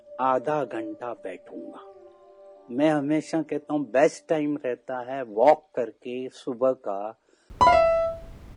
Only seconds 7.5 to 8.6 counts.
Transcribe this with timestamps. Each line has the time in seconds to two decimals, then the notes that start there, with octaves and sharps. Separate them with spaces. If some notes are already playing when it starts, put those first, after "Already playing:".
7.61 B5
7.67 F5
7.72 E5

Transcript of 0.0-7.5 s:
आधा घंटा बैठूँगा। मैं हमेशा कहता हूँ बेस्ट टाइम रहता है वॉक करके सुबह का